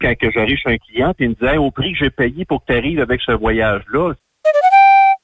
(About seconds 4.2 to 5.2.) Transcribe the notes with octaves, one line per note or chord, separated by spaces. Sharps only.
D#5
D5
F#5
G5